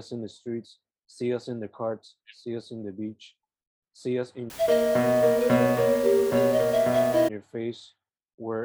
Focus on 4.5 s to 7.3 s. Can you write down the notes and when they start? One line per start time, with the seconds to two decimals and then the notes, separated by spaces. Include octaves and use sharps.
4.59 E5
4.68 A#3 D#5
4.95 B2
5.23 A#3
5.40 B4
5.50 B2 C#5
5.77 A#3 C#5
6.05 A#3 G4
6.32 B2 C#5
6.53 D#5
6.59 A#3
6.73 E5
6.86 B2
6.94 E5
7.13 E4 D#5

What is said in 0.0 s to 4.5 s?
us in the streets, see us in the carts, see us in the beach, see us in